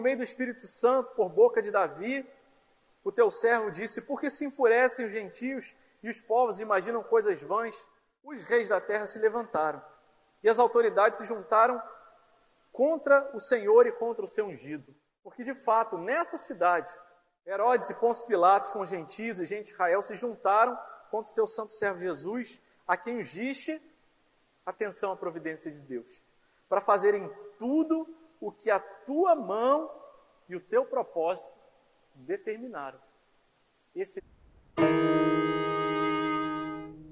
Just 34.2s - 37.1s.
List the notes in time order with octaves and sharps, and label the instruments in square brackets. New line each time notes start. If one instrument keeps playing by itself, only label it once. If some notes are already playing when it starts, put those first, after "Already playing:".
[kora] D#3 E3 [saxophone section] D#4 G#4